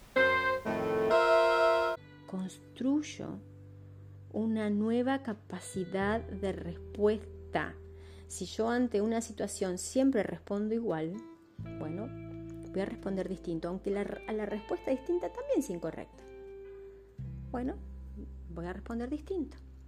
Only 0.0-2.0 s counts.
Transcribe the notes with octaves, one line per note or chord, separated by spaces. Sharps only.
F#2 C5
F2 A2 D#3 A3
F4 A#4 C5 E5